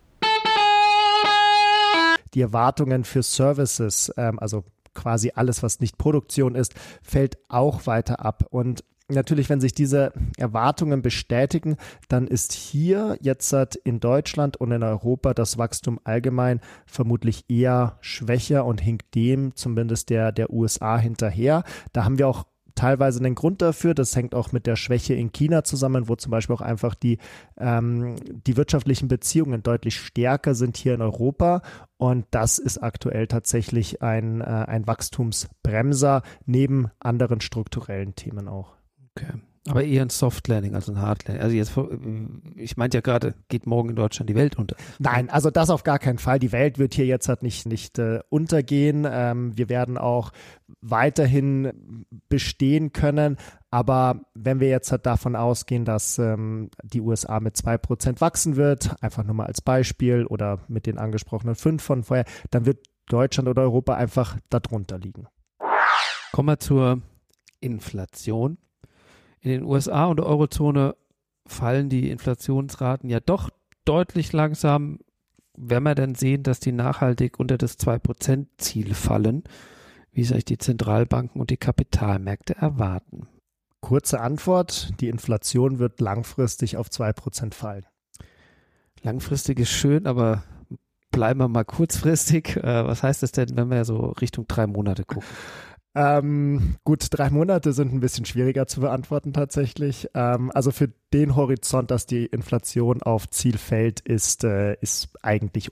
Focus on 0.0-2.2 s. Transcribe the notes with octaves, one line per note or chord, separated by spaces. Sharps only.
A4
A4
G#4
G#4
E4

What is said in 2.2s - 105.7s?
die Erwartungen für Services, ähm, also quasi alles, was nicht Produktion ist, fällt auch weiter ab. Und natürlich, wenn sich diese Erwartungen bestätigen, dann ist hier jetzt in Deutschland und in Europa das Wachstum allgemein vermutlich eher schwächer und hinkt dem zumindest der, der USA hinterher. Da haben wir auch teilweise einen Grund dafür. Das hängt auch mit der Schwäche in China zusammen, wo zum Beispiel auch einfach die, ähm, die wirtschaftlichen Beziehungen deutlich stärker sind hier in Europa. Und das ist aktuell tatsächlich ein, äh, ein Wachstumsbremser neben anderen strukturellen Themen auch. Okay. Aber eher ein Soft Landing als ein Hard Landing. Also jetzt, ich meinte ja gerade, geht morgen in Deutschland die Welt unter. Nein, also das auf gar keinen Fall. Die Welt wird hier jetzt halt nicht, nicht äh, untergehen. Ähm, wir werden auch weiterhin bestehen können. Aber wenn wir jetzt halt davon ausgehen, dass ähm, die USA mit zwei Prozent wachsen wird, einfach nur mal als Beispiel oder mit den angesprochenen fünf von vorher, dann wird Deutschland oder Europa einfach darunter liegen. Kommen wir zur Inflation. In den USA und der Eurozone fallen die Inflationsraten ja doch deutlich langsam, wenn wir dann sehen, dass die nachhaltig unter das 2%-Ziel fallen, wie sich die Zentralbanken und die Kapitalmärkte erwarten. Kurze Antwort, die Inflation wird langfristig auf 2% fallen. Langfristig ist schön, aber bleiben wir mal kurzfristig. Äh, was heißt das denn, wenn wir so Richtung drei Monate gucken? Ähm, gut, drei Monate sind ein bisschen schwieriger zu beantworten tatsächlich. Ähm, also für den Horizont, dass die Inflation auf Ziel fällt, ist, äh, ist eigentlich